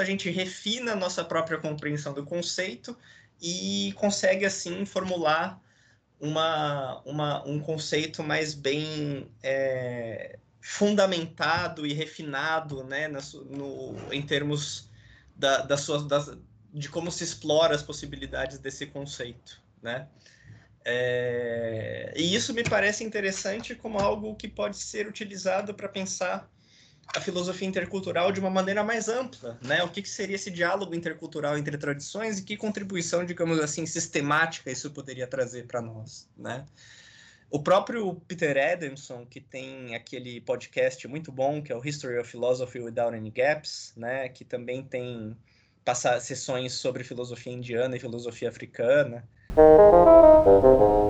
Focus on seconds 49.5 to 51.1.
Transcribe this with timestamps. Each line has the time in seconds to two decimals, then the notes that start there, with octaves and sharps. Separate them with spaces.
49.57 D#3
49.78 G#3
49.92 F3
50.06 E4
50.23 D#4
50.46 G2
50.63 C3
50.79 G#2